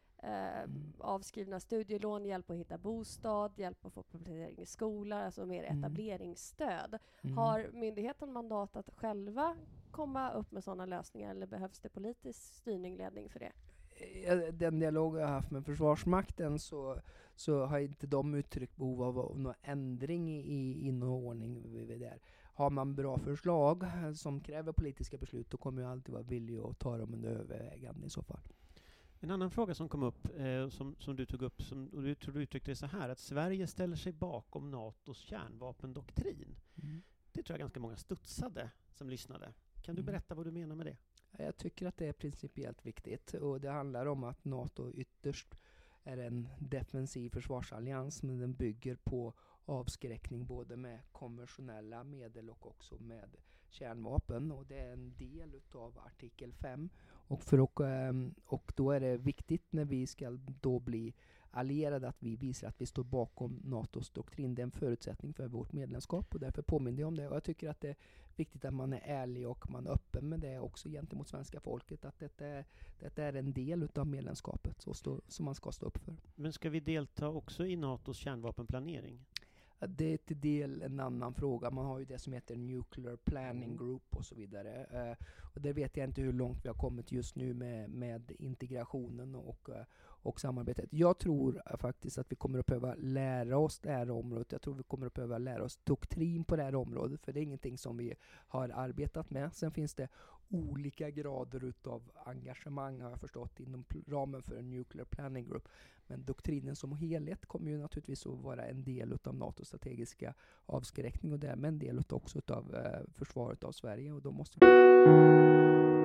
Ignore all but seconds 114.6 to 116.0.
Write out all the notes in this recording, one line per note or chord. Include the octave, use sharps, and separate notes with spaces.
B3 F#4
D#3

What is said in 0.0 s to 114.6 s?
Eh, Mm. Avskrivna studielån, hjälp att hitta bostad, hjälp att få placering i skola, alltså mer Mm. etableringsstöd. Mm. Har myndigheten mandat att själva komma upp med sådana lösningar eller behövs det politisk styrning, ledning för det? Eh, den dialog jag har haft med Försvarsmakten så, så har inte de uttryckt behov av någon ändring i inordning det. Har man bra förslag eh, som kräver politiska beslut då kommer jag alltid vara villig att ta dem under övervägande i så fall. En annan fråga som kom upp, eh, som, som du tog upp, som, och du, du uttryckte det så här, att Sverige ställer sig bakom NATOs kärnvapendoktrin. Det tror jag ganska många studsade som lyssnade. Kan du Mm. berätta vad du menar med det? Jag tycker att det är principiellt viktigt och det handlar om att NATO ytterst är en defensiv försvarsallians men den bygger på avskräckning både med konventionella medel och också med kärnvapen och det är en del utav artikel 5 och, för och, ehm, och då är det viktigt när vi ska då bli allierade att vi visar att vi står bakom NATOs doktrin. Det är en förutsättning för vårt medlemskap och därför påminner jag om det. Och jag tycker att det är viktigt att man är ärlig och man är öppen med det också gentemot svenska folket. Att detta är, detta är en del utav medlemskapet så stå, som man ska stå upp för. Men ska vi delta också i NATOs kärnvapenplanering? Det är till del en annan fråga. Man har ju det som heter Nuclear Planning Mm. Group och så vidare. Eh, Och det vet jag inte hur långt vi har kommit just nu med, med integrationen och, eh, och samarbetet. Jag tror faktiskt att vi kommer att behöva lära oss det här området. Jag tror vi kommer att behöva lära oss doktrin på det här området, för det är ingenting som vi har arbetat med. Sen finns det olika grader utav engagemang har jag förstått inom ramen för en Nuclear Planning Group. Men doktrinen som helhet kommer ju naturligtvis att vara en del utav NATOs strategiska avskräckning och därmed en del utav också utav eh, försvaret av Sverige och då måste